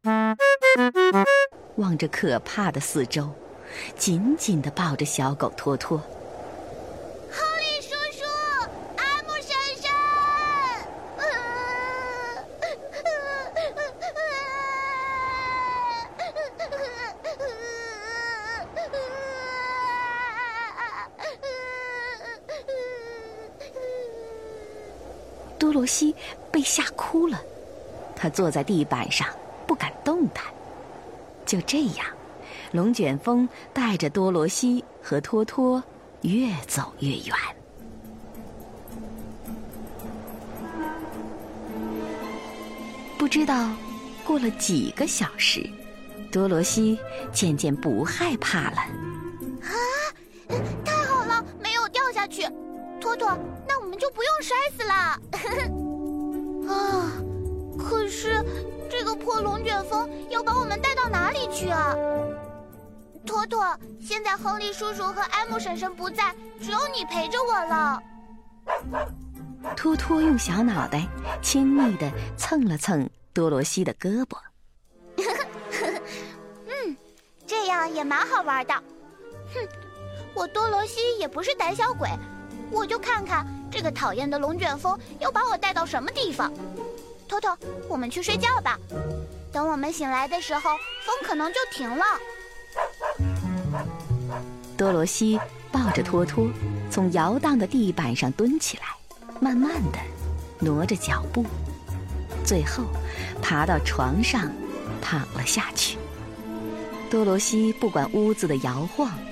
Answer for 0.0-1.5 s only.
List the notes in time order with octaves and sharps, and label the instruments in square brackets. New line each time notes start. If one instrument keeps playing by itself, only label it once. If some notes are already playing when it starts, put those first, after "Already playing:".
[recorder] A3
C#5
C5
B3
F#4
G3
C#5